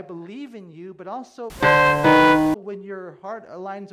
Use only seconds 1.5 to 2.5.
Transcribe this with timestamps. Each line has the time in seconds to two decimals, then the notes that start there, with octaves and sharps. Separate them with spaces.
1.62 D3 C5
2.04 D#3 B4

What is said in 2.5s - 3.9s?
when your heart aligns